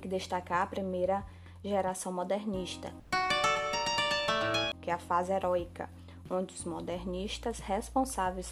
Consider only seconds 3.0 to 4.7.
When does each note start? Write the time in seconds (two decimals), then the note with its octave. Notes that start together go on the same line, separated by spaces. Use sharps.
3.12 F#4
3.30 D5
3.44 A4
3.56 A4
3.73 A#5
3.86 A#5
3.98 D5
4.11 A5
4.28 A3
4.41 A2
4.54 G#5